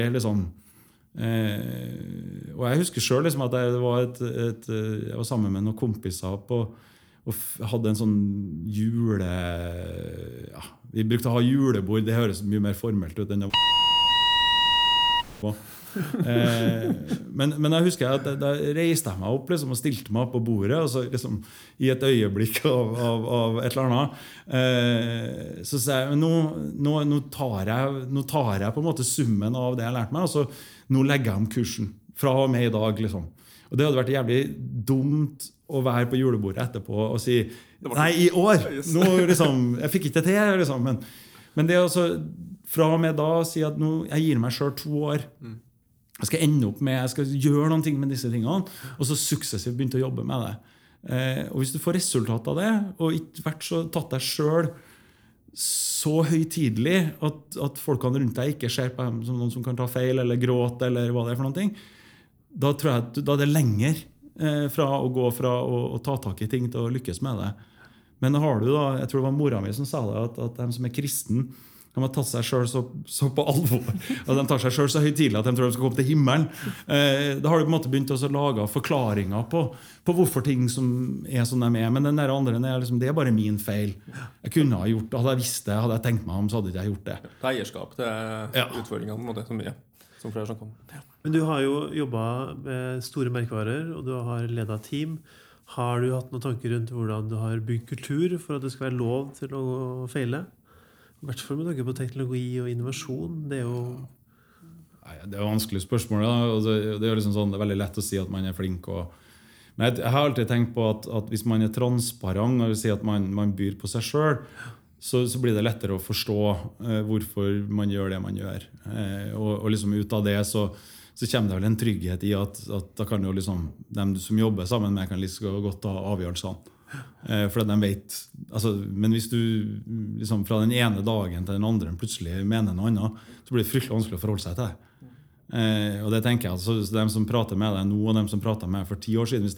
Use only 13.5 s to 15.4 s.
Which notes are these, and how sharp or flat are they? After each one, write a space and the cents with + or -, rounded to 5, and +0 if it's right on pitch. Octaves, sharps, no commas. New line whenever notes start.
A#5 +45